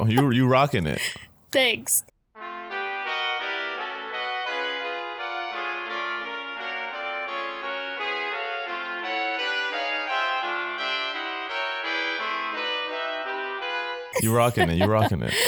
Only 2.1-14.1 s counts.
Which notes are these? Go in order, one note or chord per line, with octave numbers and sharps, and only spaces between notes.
A3 C4 F4
B3 D4 G4
F#4 A#4 D#5 F#5
B3 E4 G4 A#4 D5
A3 C#4 F#4 A4
F#4 B4 D#5 F#5
C#4 F4 G#4 B4
F4 G#4 B4
F4 A#4 D5 F#5
A3 D4 F4 G#4 C#5
A3 C#4 F4 A#4 D5
C#4 F4 A#4
A#3 D4 F#4 A#4 C#5
C4 F4 A4 D5
A3 C#4 F4 G#4 C#5
C#4 F#4 A#4 C#5
B3 E4 G#4 C5
F#4 A4 C#5 F5
A3 C4 F4
E4 A4 C#5 F#5
D4 G4 B4
D#4 G#4 C#5 F5
F4 G#4 C5 E5 G5
A3 D4 F4
D4 G4 C5 E5 G5
E4 G4 C5 D#5 F#5
F#4 A#4 C#5 E5 G5
E4 G#4 B4 D5 G5
A3 C4 E4 G#4 C5
D#4 F#4 B4 D5
D#4 F#4 B4 E5 G5
C4 D#4 G4 B4
F4 G#4 B4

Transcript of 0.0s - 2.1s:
You you rocking it. Thanks.